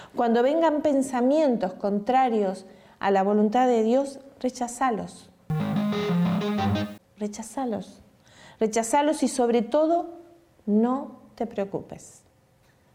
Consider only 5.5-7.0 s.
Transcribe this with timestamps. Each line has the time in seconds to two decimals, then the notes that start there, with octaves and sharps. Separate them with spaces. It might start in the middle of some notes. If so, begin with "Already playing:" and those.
Already playing: D#3
5.60 G#3
5.76 G#3
5.92 F3 G#4
6.09 F3
6.25 G#3
6.41 G#3 G#4
6.58 G2 G4
6.75 D#4